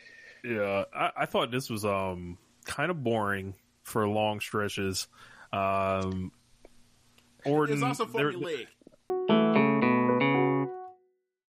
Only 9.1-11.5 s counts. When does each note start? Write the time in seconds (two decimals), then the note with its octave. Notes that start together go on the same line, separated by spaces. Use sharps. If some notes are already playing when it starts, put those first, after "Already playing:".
Already playing: F#4
9.29 E3 A3
9.56 C#3 A3
9.82 B2 B3
10.08 B4
10.21 C#3
10.34 F#4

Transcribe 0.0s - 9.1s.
Yeah, I, I thought this was um kind of boring for long stretches. Um, Orton, It's also there- formulaic.